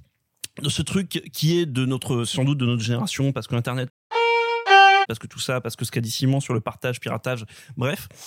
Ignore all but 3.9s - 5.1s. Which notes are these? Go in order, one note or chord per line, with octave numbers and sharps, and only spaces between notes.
A#4
G4